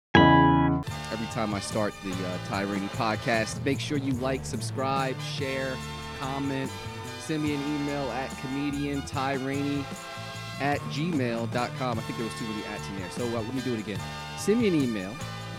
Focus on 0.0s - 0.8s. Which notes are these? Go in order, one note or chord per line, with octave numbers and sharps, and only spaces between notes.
E2 C#3 D#5 G#5 B5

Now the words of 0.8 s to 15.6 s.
every time I start the uh, Ty Raney Podcast. Make sure you like, subscribe, share, comment. Send me an email at comedian Ty Raney at gmail.com. I think there was too many ats in there. So uh, let me do it again. Send me an email.